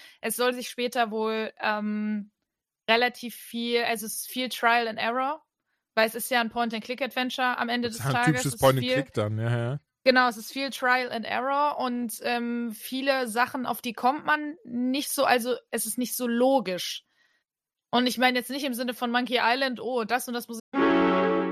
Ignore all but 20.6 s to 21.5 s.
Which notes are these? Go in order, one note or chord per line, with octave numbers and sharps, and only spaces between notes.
F#3 C#4 E4 G4 A4